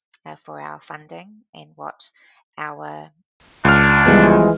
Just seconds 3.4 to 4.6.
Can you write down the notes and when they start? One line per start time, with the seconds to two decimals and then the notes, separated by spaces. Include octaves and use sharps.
3.65 C#2 D4 F6
4.06 E3 F3 G3 G#3 B3